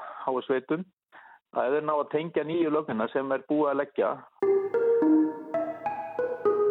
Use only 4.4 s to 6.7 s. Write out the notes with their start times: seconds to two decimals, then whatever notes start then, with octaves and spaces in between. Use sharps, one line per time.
4.43 G4
4.74 A#4
5.02 D#4
5.54 E5
5.86 G#5
6.19 B4
6.45 G#4